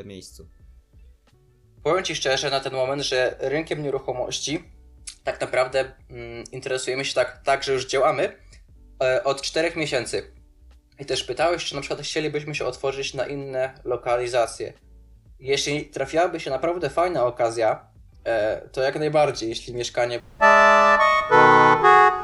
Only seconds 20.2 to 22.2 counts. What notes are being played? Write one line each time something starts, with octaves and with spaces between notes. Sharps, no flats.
G#3 D5 E5 A5
D#5 C#6
B2 D#3 A4 B4
F#4 G#4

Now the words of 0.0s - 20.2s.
miejscu? Powiem Ci szczerze na ten moment, że rynkiem nieruchomości tak naprawdę mm, interesujemy się tak, tak, że już działamy e, od 4 miesięcy. I też pytałeś, czy na przykład chcielibyśmy się otworzyć na inne lokalizacje. Jeśli trafiłaby się naprawdę fajna okazja, e, to jak najbardziej, jeśli mieszkanie